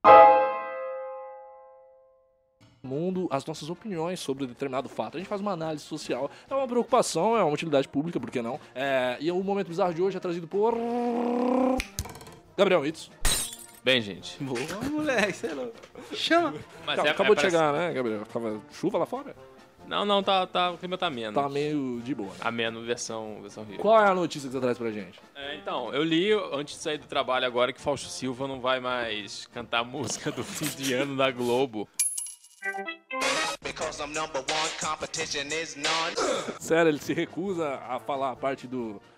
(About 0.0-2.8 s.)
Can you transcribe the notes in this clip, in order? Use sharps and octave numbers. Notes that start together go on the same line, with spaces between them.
C5 E5 G#5 C6 D#6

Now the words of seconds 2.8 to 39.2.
mundo as nossas opiniões sobre determinado fato. A gente faz uma análise social, é uma preocupação, é uma utilidade pública, por que não? É, e o momento bizarro de hoje é trazido por Gabriel Itz. Bem, gente. Boa, moleque, sei lá. Chama. Mas Acabou, é- acabou é de pra- chegar, né, Gabriel? Tava chuva lá fora? Não, não, tá, tá, o clima tá ameno. Tá meio de boa. né? Ameno, versão, versão Rio. Qual é a notícia que você traz pra gente? É, então, eu li antes de sair do trabalho agora que Fausto Silva não vai mais cantar a música do fim de ano da Globo. Sério, ele se recusa a falar a parte do.